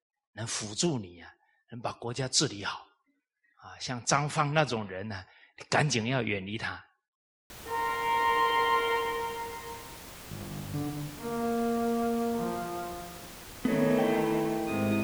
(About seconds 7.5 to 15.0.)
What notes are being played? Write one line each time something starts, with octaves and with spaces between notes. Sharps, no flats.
A#4 C6
G1
D3
A#3
F3
D#3 E3 A3 B3 C#5
E4 G5
G#2 C3 D#6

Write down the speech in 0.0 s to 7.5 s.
能辅助你啊，能把国家治理好，啊，像张放那种人呢，赶紧要远离他，